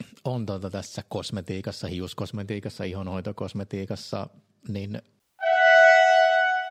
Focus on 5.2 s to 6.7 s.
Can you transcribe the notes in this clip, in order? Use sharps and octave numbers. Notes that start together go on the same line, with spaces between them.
E5 F#5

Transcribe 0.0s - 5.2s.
on tuota tässä kosmetiikassa, hiuskosmetiikassa, ihonhoitokosmetiikassa, niin